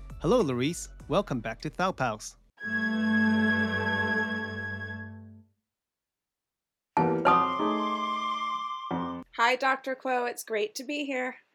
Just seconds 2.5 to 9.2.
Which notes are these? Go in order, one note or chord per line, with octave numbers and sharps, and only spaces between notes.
G2 A3 G#6
E2 G3 A#3 A5
F2 F#4 C#5 A5 C6 D6 D#6 F6
A3 D#4 G#4
F2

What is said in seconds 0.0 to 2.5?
Hello, Laurice. Welcome back to Thal Pals.